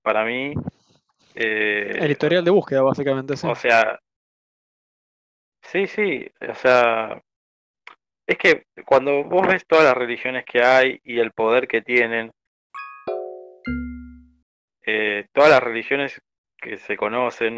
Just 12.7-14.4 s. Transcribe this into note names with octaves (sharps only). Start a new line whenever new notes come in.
C#6 D#6 G#6 D#7
F#4 G#4 C5 D5 E5 F#5
C#2 B3 F6 C7